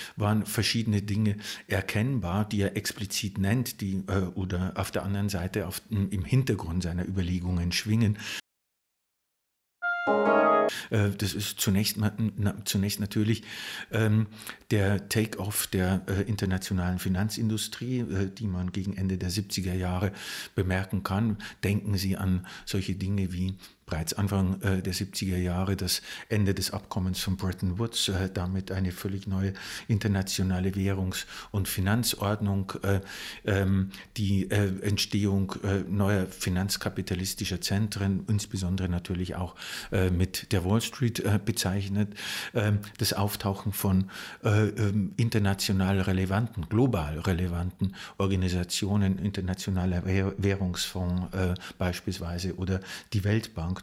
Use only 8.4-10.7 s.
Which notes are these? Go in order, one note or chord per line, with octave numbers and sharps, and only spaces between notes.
F5
G#3 C#4 A#4
D#3 A3 C#4 D#5
G#4